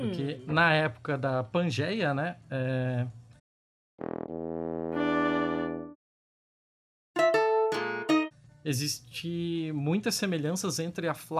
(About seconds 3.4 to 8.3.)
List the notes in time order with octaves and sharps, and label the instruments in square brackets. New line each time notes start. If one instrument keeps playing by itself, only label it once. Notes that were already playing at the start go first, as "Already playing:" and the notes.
[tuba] E1
E2
[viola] D4 D5
[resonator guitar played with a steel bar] F4 E5
A4
A#2 G#3
D#4 D#5